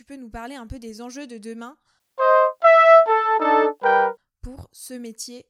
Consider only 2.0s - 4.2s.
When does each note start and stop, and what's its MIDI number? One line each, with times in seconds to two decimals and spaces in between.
2.19 2.47 72
2.19 2.47 75
2.63 3.01 76
3.07 3.36 69
3.40 3.67 62
3.40 3.67 63
3.40 3.67 69
3.83 4.07 55
3.83 4.07 70
3.83 4.07 71
3.83 4.07 79